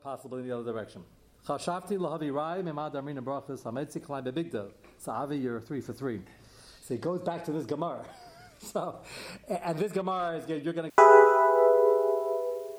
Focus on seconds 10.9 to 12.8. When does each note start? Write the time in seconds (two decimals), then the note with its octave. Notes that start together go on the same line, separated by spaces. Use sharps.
10.98 G4 G#4 B4 E5